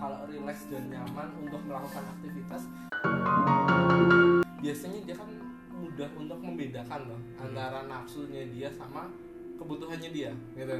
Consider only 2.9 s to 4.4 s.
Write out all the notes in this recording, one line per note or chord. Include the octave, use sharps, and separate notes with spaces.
F#6
F#1 C#6 F6
C6 D#6
C#3
A#5 C#6
F2 C#6 F6
C#6 F6
F3
C#6 F6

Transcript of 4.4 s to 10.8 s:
biasanya dia kan mudah untuk membedakan loh Hmm. antara nafsunya dia sama kebutuhannya dia gitu.